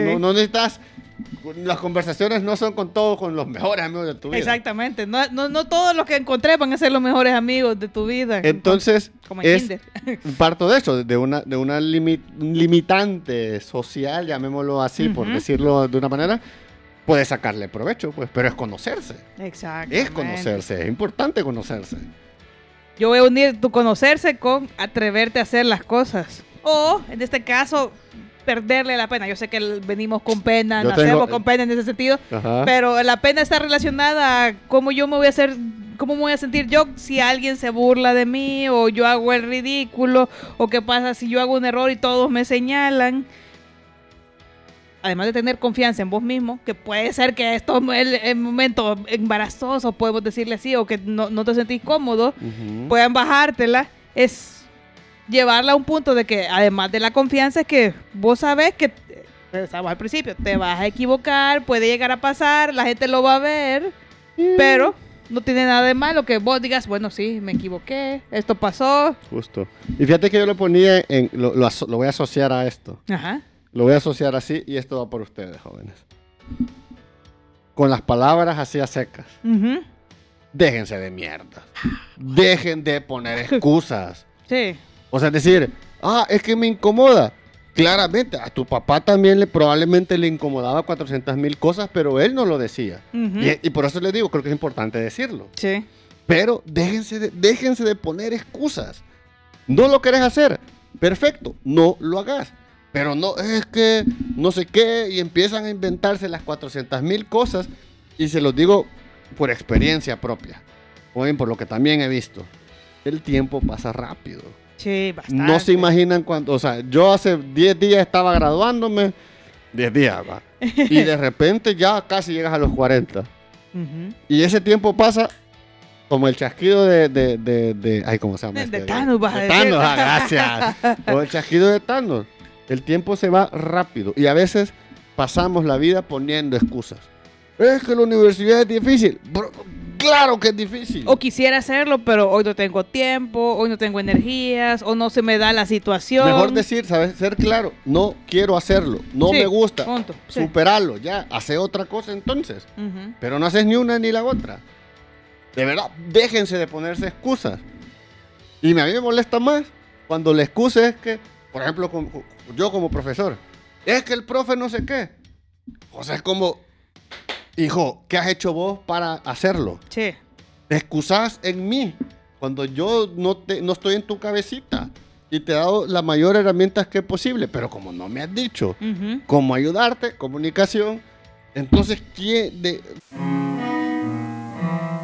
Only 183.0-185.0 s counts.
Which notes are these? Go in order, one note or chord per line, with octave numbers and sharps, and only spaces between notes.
C#3 F3
B3 D#4
A#2
E3 F3